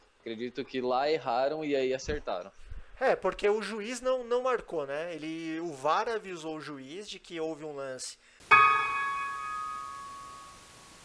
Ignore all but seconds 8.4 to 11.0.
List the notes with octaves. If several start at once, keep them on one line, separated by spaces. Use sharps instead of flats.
C#6 D#6 G#6 C#7 D#7